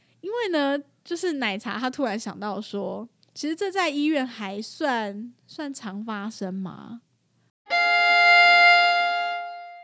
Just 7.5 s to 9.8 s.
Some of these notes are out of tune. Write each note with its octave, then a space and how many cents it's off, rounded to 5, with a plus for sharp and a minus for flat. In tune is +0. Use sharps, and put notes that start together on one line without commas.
G#4 +5 F5 +0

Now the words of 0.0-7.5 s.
因为呢，就是奶茶他突然想到说，其实这在医院还算算常发生吗？